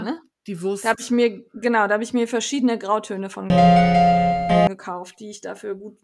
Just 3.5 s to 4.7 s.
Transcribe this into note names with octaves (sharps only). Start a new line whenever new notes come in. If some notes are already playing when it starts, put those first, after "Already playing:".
Already playing: F2 C#3 F3
F5
F#5
F5
F3 G#3